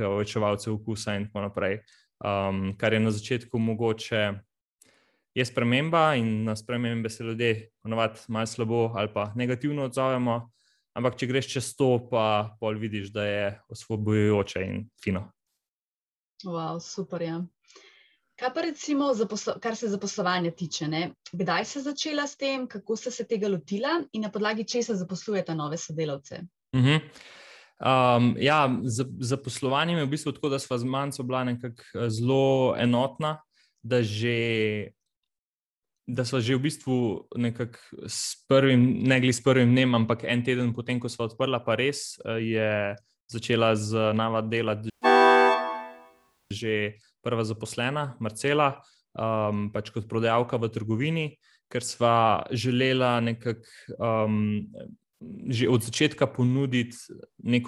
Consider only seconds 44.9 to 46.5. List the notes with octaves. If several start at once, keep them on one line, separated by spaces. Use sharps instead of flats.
B3 E4 G4 A5 C#6